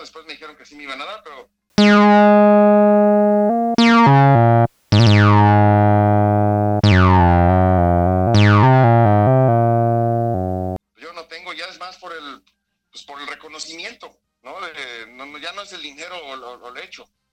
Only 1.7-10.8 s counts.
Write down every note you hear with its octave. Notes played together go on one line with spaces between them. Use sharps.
G#3
A#3
A#3
C#3
A#2
G#2
A#2
G#2
G#2
F#2
F2
F#2
F2
F#2
A#2
G#2
C3
A#2
G#2
C3
A#2
F#2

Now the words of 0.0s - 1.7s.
Después me dijeron que sí me iban a dar, pero